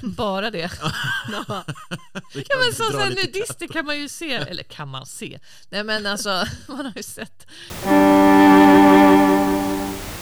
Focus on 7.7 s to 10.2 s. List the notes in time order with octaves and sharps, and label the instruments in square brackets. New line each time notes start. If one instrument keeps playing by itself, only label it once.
[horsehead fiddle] G3 D4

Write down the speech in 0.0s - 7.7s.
Bara det. Ja. det men lite nudister kan man ju se, eller kan man se? Nej men alltså, man har ju sett